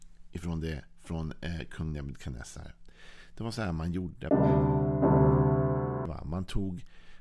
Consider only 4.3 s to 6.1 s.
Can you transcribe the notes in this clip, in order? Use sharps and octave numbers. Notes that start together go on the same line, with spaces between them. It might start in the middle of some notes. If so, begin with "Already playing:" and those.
D2 C3 G3 D4
D2 C3 G3 D4